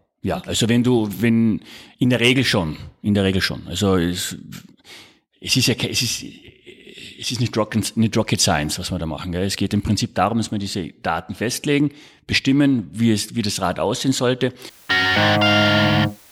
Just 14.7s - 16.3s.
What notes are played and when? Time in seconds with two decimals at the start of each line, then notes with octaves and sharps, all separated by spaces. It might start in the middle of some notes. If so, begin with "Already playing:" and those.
14.90 C#4 F#4
15.16 G#2 D3 D#3
15.42 D2 F5